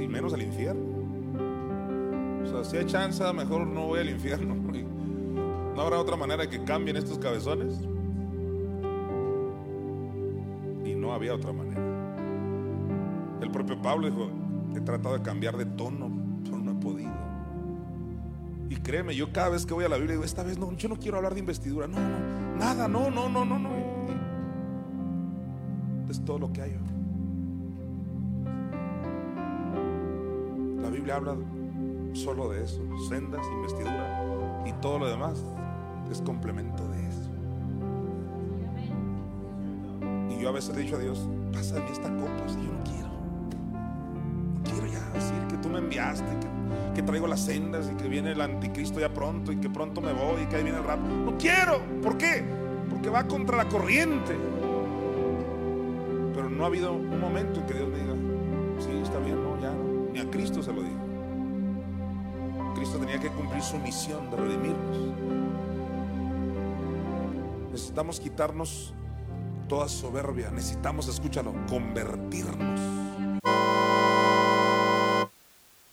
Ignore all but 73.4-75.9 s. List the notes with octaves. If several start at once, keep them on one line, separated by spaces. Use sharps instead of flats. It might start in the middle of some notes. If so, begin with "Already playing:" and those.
A2 G3 B4 B5 C6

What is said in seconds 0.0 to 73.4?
y menos al infierno. O sea, si hay chance, mejor no voy al infierno. No habrá otra manera que cambien estos cabezones. Y no había otra manera. El propio Pablo dijo, he tratado de cambiar de tono, pero no he podido. Y créeme, yo cada vez que voy a la Biblia digo, esta vez no, yo no quiero hablar de investidura. No, no, nada, no, no, no, no, no. Es todo lo que hay. La Biblia habla solo de eso, sendas, investidura y todo lo demás es complemento de eso. Y yo a veces he dicho a Dios, pásame esta copa si yo no quiero. No enviaste, que, que, traigo las sendas y que viene el anticristo ya pronto y que pronto me voy y que ahí viene el rap. No quiero. ¿Por qué? Porque va contra la corriente. Pero no ha habido un momento en que Dios me diga, sí, está bien, no, ya no. Ni a Cristo se lo digo. Cristo tenía que cumplir su misión de redimirnos. Necesitamos quitarnos toda soberbia. Necesitamos, escúchalo, convertirnos